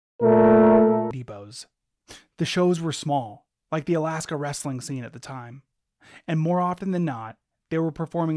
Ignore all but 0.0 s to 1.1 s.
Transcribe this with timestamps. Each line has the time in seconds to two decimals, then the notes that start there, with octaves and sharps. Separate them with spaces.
0.22 A#2 A3 A#4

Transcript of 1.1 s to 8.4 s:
depots. The shows were small, like the Alaska wrestling scene at the time, and more often than not, they were performing